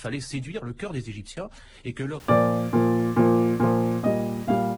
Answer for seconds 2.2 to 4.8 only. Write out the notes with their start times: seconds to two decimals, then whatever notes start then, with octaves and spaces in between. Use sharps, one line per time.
2.28 A#2 F3 D5
2.73 A#2 F3
3.16 A#2 F3
3.60 A#2 F3
4.03 A#2 G3 D#5
4.47 A#2 G3 F5